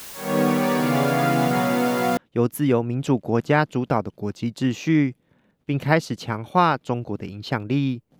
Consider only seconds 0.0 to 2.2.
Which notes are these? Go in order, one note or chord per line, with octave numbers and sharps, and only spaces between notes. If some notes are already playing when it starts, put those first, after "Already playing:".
D#3 G3 B3 C#5
D5
C#3 E3 G#3 B3 F5
F5
B2 F#3 B3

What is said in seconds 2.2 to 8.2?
由自由民主国家主导的国际秩序。并开始强化中国的影响力。